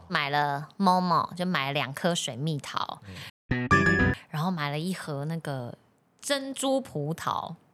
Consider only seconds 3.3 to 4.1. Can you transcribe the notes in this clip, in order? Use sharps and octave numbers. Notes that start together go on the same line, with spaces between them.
B2
F#2 C#3 E3 G3 D6 G#6 A6
E3 F#3 G#6
B1 F2 C3 B3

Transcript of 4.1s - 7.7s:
然后买了一盒那个珍珠葡萄，